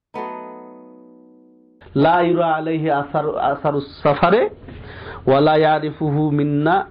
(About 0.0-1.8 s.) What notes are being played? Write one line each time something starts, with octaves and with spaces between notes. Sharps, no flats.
F#3 A3 B3 D#4